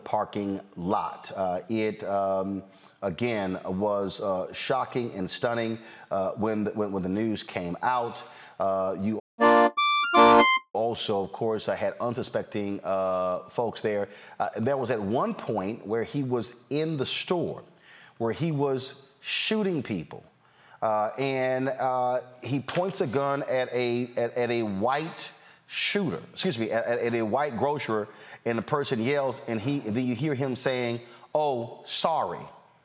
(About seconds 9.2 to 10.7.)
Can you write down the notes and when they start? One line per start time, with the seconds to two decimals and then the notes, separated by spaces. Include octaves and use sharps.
9.40 A#3 D4 F4 D5
9.78 D6
10.04 F6
10.14 A#3 D4 F4 D6
10.39 C6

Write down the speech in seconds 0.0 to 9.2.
parking lot. Uh, it um, again was shocking and stunning when, the, when, when the news came out. Uh, you